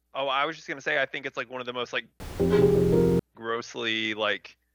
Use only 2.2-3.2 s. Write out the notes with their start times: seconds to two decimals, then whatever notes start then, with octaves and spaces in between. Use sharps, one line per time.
2.39 F2 G4
2.50 G#4
2.58 C3 G4
2.75 F2
2.92 F3 A#4